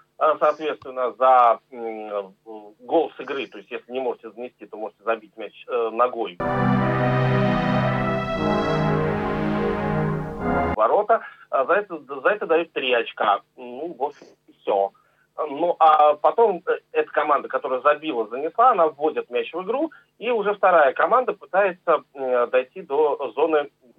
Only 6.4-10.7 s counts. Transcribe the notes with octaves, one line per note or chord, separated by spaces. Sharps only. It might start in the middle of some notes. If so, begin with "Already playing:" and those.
Already playing: C3 E3 G3 B3 D5
D#5
D#5
E5
F#2 D#3 G#3
E2 C#3 F3 G#3 B3 F5